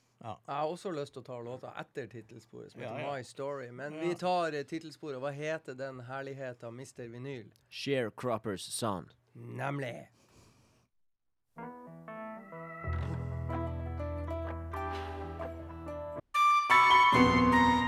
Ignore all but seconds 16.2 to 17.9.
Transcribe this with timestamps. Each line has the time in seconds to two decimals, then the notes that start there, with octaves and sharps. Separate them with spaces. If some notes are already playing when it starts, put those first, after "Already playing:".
16.34 D6
16.70 B5 C#6 E6 A6
16.90 B5 G7
17.12 D#1 F2 B3 C6
17.52 A#5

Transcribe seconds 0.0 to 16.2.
Ja. jeg har også lyst til å ta låta etter tittelsporet, som heter Ja, ja. My Story. Men Ja. vi tar eh, tittelsporet. Hva heter den herligheten av Mr. Vinyl? Sharecroppers son. Nemlig